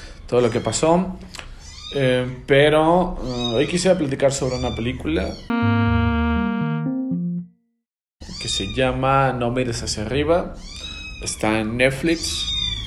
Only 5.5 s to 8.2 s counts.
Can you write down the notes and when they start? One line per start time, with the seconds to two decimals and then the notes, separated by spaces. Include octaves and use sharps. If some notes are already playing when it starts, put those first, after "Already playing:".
Already playing: A#3 C4
5.62 G#2
5.87 D#2
6.12 D#2
6.36 G3
6.61 D#3
6.86 C4
7.11 F3